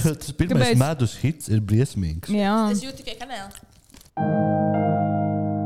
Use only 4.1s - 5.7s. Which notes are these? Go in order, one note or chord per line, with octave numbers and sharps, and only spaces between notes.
G#2 D#3 G5
D#3 F5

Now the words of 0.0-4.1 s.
tas, tas pirmais kāpēc? medus hits ir briesmīgs. Jā, Es jūtu tikai kanēlu.